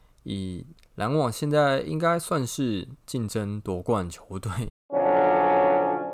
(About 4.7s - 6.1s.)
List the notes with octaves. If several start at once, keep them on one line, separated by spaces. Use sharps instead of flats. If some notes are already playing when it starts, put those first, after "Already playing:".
B1 D3 F3 F#3 C#4 D4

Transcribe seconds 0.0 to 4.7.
以篮网现在应该算是竞争夺冠球队